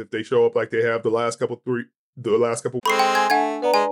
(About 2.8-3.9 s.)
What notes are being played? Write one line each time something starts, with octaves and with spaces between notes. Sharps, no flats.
G#3 C4 A4 B5 C#6 C7
G5
G#5 G#6
A3 D4 F#5 G#5 G#6
B3 B4 D5 A#5
G#3 G#5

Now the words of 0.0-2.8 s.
if they show up like they have the last couple three the last couple